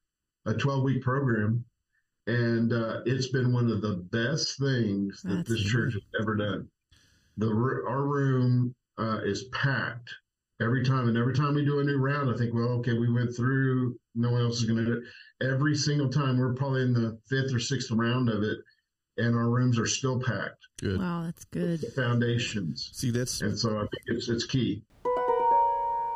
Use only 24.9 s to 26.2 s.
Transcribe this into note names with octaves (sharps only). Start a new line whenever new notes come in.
B4
F#5
A#4
A#4
C#5